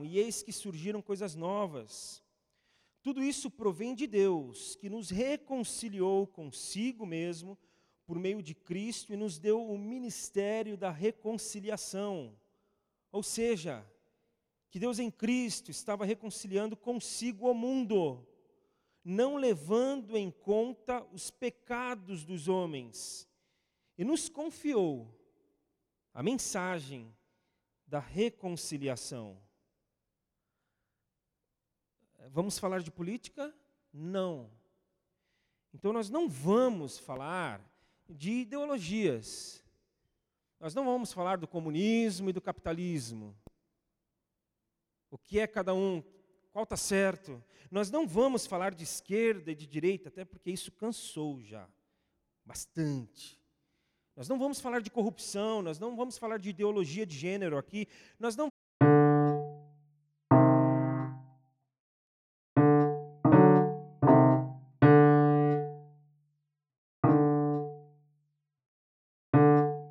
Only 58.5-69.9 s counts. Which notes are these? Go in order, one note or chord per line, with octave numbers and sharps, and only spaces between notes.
D3
C3 D#3
D3
D#3
D3 F#3
D3
C3 D#3
D3
D#3
D3
D3